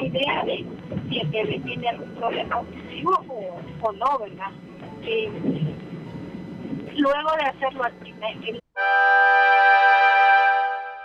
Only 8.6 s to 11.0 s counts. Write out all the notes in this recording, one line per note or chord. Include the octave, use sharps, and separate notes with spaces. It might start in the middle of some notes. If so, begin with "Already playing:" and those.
G#4 B4 D5 E5 G5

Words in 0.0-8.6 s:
idea de si el bebé tiene algún problema auditivo o, no, ¿verdad? Luego de hacerlo en